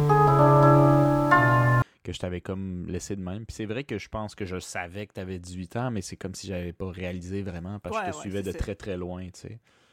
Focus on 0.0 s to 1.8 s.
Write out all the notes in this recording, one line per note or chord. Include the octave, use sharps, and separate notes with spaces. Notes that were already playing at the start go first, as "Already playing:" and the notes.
Already playing: D3
G#4
C#3 E4
D4
E4
B2 F4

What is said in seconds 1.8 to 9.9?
que je t'avais comme laissé de même. Puis c'est vrai que je pense que je savais que t'avais 18 ans, mais c'est comme si j'avais pas réalisé vraiment parce que je te suivais de très très loin, tu sais.